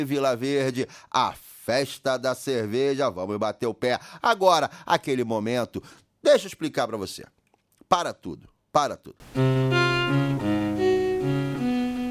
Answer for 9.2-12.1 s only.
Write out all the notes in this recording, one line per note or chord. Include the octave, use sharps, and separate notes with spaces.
C3
F4
C#3
G#2
F#4
C#3
B3